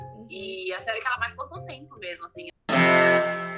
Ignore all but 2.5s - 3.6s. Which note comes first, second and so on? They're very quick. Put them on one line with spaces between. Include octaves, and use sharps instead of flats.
A2 C3 F2